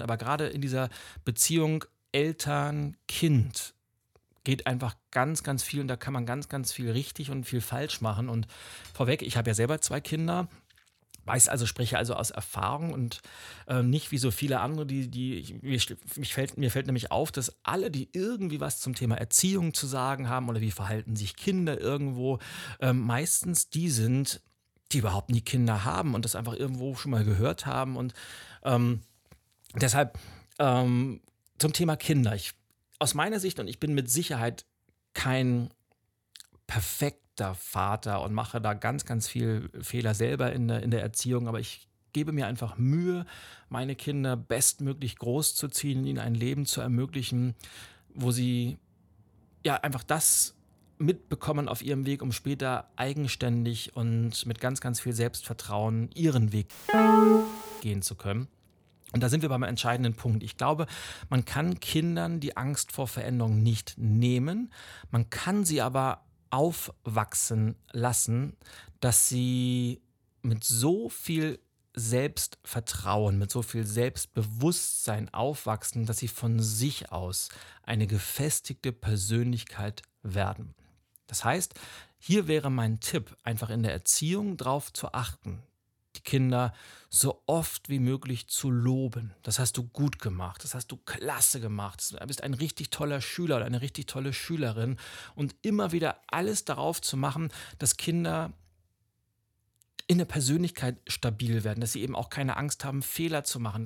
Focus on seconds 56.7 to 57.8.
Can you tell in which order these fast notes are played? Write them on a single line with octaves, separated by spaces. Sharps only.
G#4 A3 A4